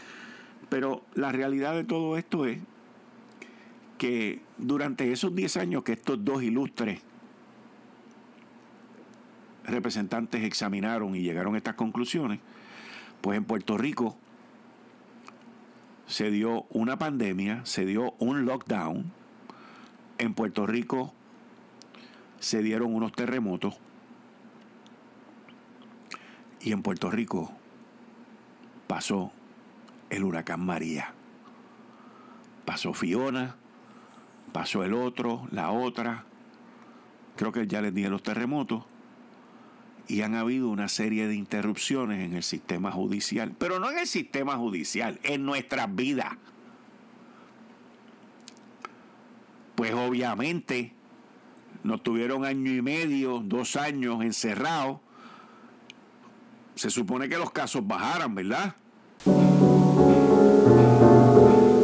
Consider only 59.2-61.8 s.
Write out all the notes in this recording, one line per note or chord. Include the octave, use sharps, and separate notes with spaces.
D3 F#3 B3 D4 F#4
D3 F#3 B3 D4 F#4
G#3 C#4 F#4 A4
G#3 C#4 F#4 A4
B2 A3 D4 F4 G#4
B2 A3 D4 F4 G#4
G#3 B3 F#4 A4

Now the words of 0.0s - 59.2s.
Pero la realidad de todo esto es que durante esos 10 años que estos dos ilustres representantes examinaron y llegaron a estas conclusiones, pues en Puerto Rico se dio una pandemia, se dio un lockdown, en Puerto Rico se dieron unos terremotos y en Puerto Rico pasó el huracán María. Pasó Fiona, pasó el otro, la otra, creo que ya les dije los terremotos, y han habido una serie de interrupciones en el sistema judicial, pero no en el sistema judicial, en nuestras vidas. Pues obviamente nos tuvieron año y medio, dos años encerrados. Se supone que los casos bajaran, ¿verdad?